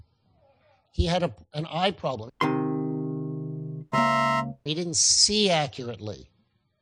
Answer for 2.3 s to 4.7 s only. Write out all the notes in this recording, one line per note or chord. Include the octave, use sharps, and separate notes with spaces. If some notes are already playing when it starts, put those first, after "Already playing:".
C3 D#3 C6
C#2 A#3 E5 A#5 C6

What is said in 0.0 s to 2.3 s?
He had a, an eye problem.